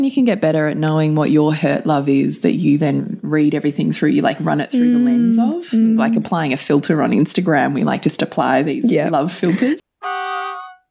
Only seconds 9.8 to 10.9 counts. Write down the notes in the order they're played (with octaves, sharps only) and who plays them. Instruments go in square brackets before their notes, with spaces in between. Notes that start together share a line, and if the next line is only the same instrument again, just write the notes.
[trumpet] G4 [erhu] F#5 [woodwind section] C#6 D#6